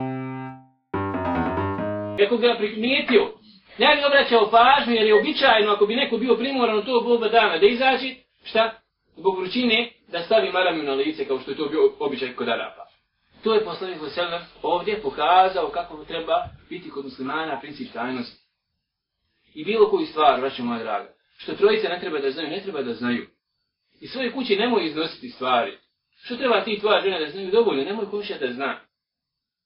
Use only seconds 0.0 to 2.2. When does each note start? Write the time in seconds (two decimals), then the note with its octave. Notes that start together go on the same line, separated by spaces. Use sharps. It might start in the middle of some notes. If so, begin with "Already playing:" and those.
Already playing: C3
0.94 G2
1.14 F#2
1.25 F2
1.35 E2
1.46 F#2
1.57 G2
1.78 G#2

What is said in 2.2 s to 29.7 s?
Iako ga primijetio, ne bi obraćao pažnju jer je običajno ako bi neko bio primoran u to oba dana da izaći, šta? Zbog vrućine da stavi maramiju na lice kao što je to bio običaj kod Arapa. To je poslanik Hoselem ovdje pokazao kako treba biti kod muslimana princip tajnosti. I bilo koju stvar, vraću moja draga, što trojice ne treba da znaju, ne treba da znaju. I svoje kuće nemoj iznositi stvari. Što treba ti tvoja žena da znaju dovoljno, nemoj komšija da zna.